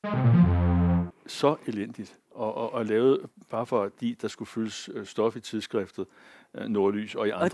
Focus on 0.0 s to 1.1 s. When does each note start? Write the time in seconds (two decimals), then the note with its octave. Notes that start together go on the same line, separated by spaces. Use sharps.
0.04 G#3
0.13 C3
0.23 A#2
0.33 F3
0.43 F2